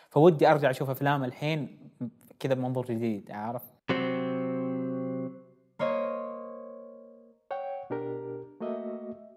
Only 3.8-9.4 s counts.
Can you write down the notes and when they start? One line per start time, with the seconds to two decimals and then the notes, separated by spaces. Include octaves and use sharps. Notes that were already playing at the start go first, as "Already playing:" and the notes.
3.89 C3 F#3 C4
5.79 A#3 C5 C#5 D#5
7.51 C#5 F#5 G5
7.90 B2 D4 G4 A#4
8.60 A3 A#3 F#4 D#5 E5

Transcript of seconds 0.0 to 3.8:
فودي أرجع أشوف أفلام الحين كذا بمنظور جديد عارف؟